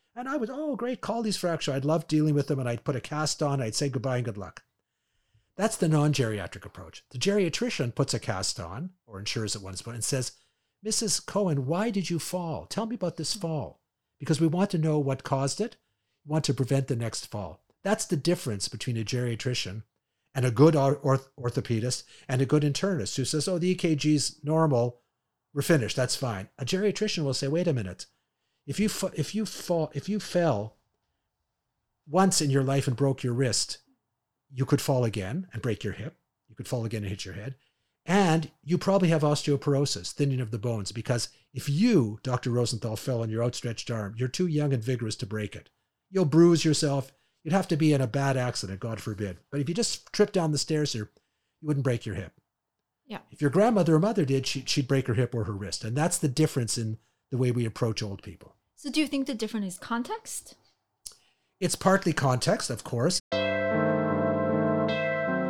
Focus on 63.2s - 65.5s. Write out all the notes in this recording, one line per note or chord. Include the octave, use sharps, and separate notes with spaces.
G2 C5 E5
D#3 A3
G2
D#3 A3
D#3 C5 E5
F#3 C4